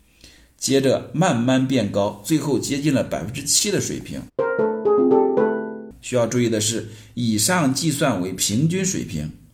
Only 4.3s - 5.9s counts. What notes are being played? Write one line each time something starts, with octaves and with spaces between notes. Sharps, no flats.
A#4 C5
A3 A4 B4
G#4
C4 F4
G4 A4
A3 A4 B4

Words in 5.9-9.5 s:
需要注意的是，以上计算为平均水平。